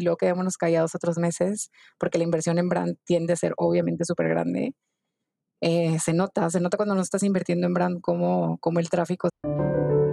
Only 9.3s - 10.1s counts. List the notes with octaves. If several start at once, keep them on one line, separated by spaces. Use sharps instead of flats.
D3 D5
F#3 C5
D3 B4
D3 A4